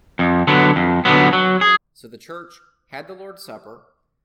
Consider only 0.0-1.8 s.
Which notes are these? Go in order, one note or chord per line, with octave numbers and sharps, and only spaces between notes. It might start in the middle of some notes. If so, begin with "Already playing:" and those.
F2
D3 F#3 B3
F2
D3 F#3 B3
F#3
G#4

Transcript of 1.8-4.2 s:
So the church had the Lord's Supper,